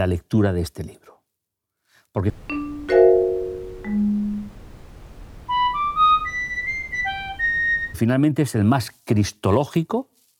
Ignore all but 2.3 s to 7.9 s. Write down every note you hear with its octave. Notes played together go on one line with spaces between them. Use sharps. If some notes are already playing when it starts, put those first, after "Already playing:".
D4
F#4 A#4 C5 E5 F5 G#5
G#3
B5
D6
D#6
B6
C7
B6
G5
A#6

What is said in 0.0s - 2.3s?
la lectura de este libro, porque